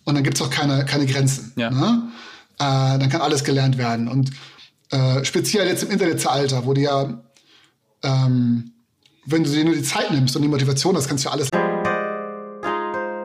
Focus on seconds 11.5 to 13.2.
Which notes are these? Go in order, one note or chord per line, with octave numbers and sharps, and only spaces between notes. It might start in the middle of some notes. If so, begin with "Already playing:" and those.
F3 G3 G#3 B3
C5 D5 D#5 F#5
G#3 D#4 F4 G#4
C5